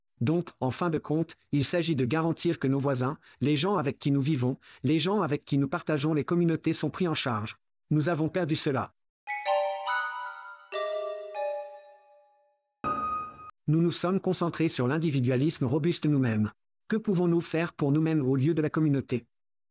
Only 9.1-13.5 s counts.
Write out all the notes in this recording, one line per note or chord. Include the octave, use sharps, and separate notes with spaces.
G#5 B6 C#7
D5 G5 A5 A#5 C6
A#5 B5 D#6 E6 F#6 C#7
F6
G4 G#4 D#5 E5 D6
D5 G#5
D#6